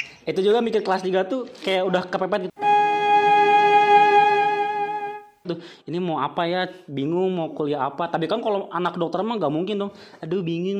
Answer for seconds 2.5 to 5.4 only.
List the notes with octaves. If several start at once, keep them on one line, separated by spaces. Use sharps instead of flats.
G#4 G#5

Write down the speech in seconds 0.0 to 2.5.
itu juga mikir kelas 3 tuh kayak udah kepepet